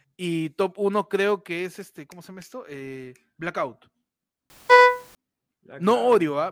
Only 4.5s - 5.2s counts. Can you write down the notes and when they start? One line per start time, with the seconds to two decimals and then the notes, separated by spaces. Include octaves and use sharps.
4.70 B4